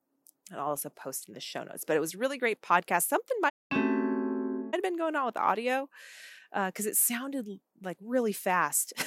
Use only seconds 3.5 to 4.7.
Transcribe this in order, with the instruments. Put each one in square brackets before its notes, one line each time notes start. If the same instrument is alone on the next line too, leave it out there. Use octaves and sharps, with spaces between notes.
[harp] A3 C#4 [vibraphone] C4 F#4 G4